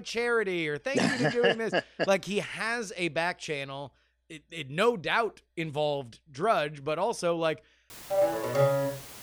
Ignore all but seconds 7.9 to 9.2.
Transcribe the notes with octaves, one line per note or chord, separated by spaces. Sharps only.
G3
E3
A2
B2
C#3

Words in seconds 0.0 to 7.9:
charity or thank you for doing this like he has a back channel it, it no doubt involved Drudge but also like